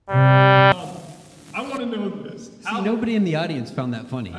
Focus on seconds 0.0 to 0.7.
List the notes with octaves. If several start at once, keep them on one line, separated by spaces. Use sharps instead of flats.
C3 G3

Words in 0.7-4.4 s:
Um, I want to know this. How, see, nobody in the audience found that funny.